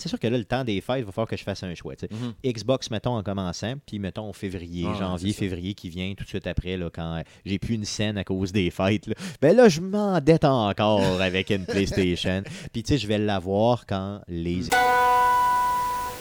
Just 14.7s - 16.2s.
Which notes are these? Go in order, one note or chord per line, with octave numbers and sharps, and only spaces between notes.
B4 F#5